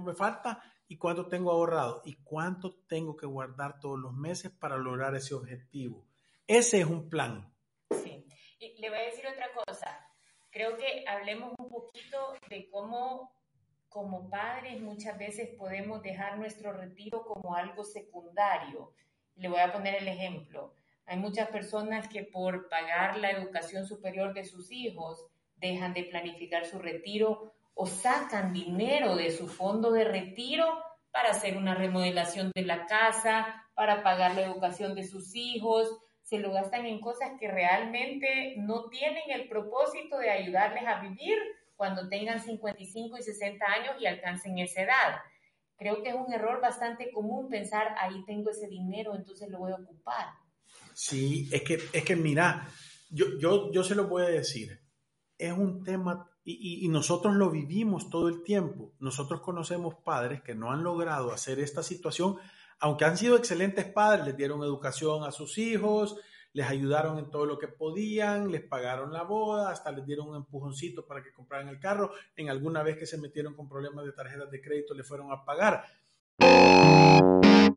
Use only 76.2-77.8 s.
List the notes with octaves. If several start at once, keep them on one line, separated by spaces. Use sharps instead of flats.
F#2 B3 C5 G#5 A5
D#3
G#3 C#4 A#4